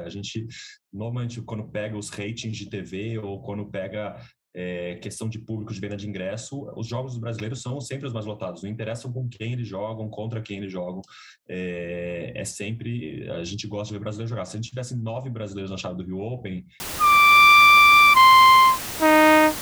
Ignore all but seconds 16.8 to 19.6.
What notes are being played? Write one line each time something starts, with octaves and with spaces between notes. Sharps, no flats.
D6
C6
D#4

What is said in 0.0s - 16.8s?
A gente, normalmente, quando pega os ratings de TV ou quando pega é, questão de público de venda de ingresso, os jogos brasileiros são sempre os mais lotados. Não interessam com quem eles jogam, contra quem eles jogam. É, é, sempre. A gente gosta de ver brasileiro jogar. Se a gente tivesse nove brasileiros na chave do Rio Open,